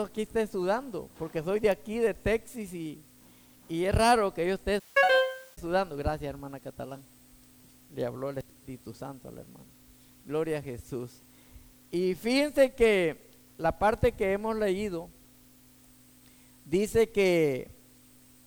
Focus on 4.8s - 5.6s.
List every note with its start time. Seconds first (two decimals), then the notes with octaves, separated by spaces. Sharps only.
4.97 C#5
5.03 F#5
5.09 C5